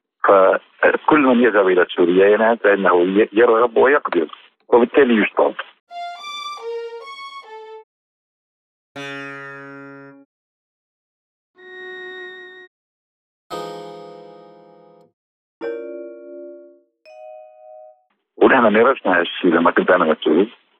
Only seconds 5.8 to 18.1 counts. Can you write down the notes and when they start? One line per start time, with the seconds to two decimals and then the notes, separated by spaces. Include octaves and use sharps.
5.92 F5
6.22 D6
6.63 A#4
7.05 C#6
7.46 A4
8.96 C#3
11.62 F#4 A#6
13.51 E3 F3 G#3 D#4
15.61 C#4 E4 F4 A#4 C#5 D5
17.06 D#5 F#5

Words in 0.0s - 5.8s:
فكل من يذهب إلى سوريا يعني أنه يرغب ويقدر وبالتالي يشطب.